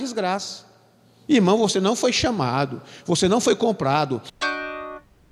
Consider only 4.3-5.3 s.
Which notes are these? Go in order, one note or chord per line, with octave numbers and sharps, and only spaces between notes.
D4 F#4 D#5 G6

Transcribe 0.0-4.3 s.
desgraça. Irmão, você não foi chamado, você não foi comprado,